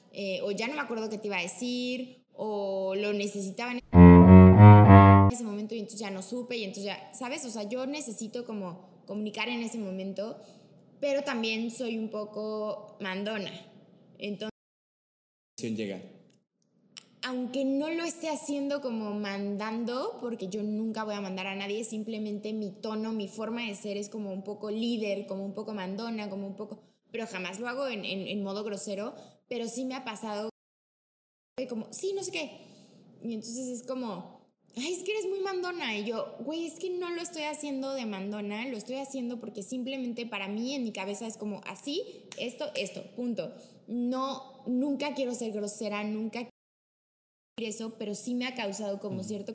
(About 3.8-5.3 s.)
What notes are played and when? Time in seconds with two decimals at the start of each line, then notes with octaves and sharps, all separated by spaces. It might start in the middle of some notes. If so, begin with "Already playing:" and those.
3.94 F2
4.25 F#2
4.56 G#2
4.87 G2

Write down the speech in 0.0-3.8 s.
eh, o ya no me acuerdo qué te iba a decir, o lo necesitaba en